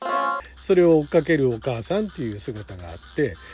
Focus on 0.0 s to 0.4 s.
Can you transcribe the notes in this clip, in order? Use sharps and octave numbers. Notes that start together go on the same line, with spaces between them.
C4 C#4 F4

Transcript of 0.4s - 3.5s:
それを追っかけるお母さんっていう姿があって、